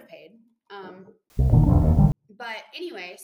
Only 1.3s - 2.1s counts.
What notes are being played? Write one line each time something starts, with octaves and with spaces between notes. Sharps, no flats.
C2
G1 A#2 D3 D#3
D#1 B1 F2 D4
E1 D#2
A1 D3 G3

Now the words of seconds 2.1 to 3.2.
but anyway,